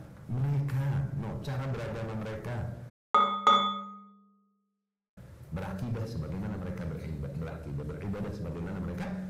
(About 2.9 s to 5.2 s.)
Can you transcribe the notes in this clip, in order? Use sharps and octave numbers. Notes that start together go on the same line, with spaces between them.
D#6
D#6